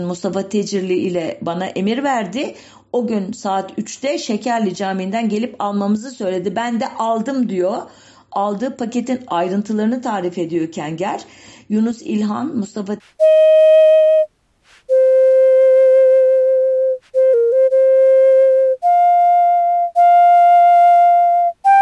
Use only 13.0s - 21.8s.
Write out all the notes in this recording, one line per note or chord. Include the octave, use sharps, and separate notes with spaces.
D#5
C5
C5
A#4
C5
C5
F5
F5
G5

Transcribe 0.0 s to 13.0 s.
Mustafa Tecirli ile bana emir verdi. O gün saat 3'te Şekerli Camii'nden gelip almamızı söyledi. Ben de aldım diyor. Aldığı paketin ayrıntılarını tarif ediyor Kenger. Yunus İlhan, Mustafa